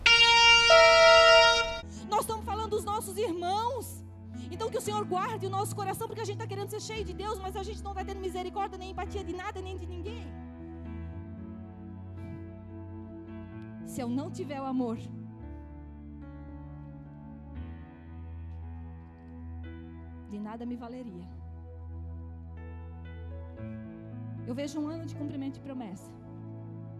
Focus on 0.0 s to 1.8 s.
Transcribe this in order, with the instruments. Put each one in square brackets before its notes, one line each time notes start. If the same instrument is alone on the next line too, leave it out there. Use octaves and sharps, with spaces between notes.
[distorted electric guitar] A#4
[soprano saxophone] E5